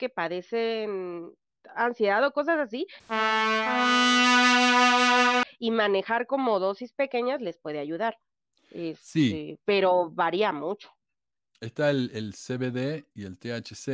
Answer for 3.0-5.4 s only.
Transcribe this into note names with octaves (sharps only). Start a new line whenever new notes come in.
A3
B3